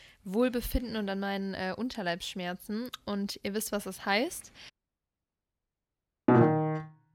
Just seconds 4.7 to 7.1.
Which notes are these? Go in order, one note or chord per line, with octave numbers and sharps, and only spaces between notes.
B2
A#2
D#3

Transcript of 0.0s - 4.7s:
Wohlbefinden und an meinen äh, Unterleibsschmerzen. Und ihr wisst, was das heißt.